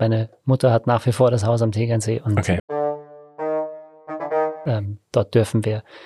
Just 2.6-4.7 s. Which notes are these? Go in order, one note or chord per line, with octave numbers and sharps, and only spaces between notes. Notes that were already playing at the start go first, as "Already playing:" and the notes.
D3
D#3
D#3
D3 E3
D#3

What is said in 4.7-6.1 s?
ähm, dort dürfen wir